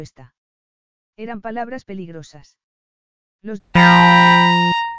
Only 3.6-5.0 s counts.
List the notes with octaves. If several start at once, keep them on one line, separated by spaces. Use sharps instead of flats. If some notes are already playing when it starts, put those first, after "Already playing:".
F3 G5 A#5 B5